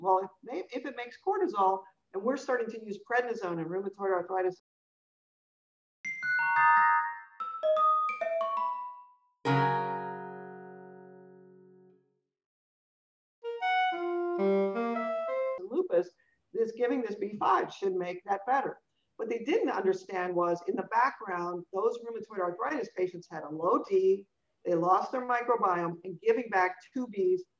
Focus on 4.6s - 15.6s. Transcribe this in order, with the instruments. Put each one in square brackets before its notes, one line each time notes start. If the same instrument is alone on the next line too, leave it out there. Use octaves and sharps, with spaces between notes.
[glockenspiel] C7
F#6
A#5 C#6
A#5 D#6 G6 A6 C7
E6 G#6 A#6
[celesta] E6
D#5
D#6
D7
E5
C#6
B5
[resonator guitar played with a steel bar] C#3 F#3 G#4 A#4
[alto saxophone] A#4
F#5
F4
G3
A#3
E5
C5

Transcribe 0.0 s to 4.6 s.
Well, if, if it makes cortisol, and we're starting to use prednisone in rheumatoid arthritis